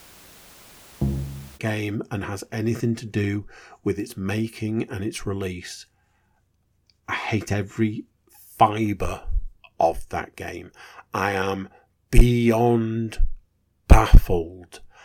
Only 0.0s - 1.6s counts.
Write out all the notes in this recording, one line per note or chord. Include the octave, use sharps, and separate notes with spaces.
C#2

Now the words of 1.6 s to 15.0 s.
game and has anything to do with its making and its release. I hate every fibre of that game. I am beyond baffled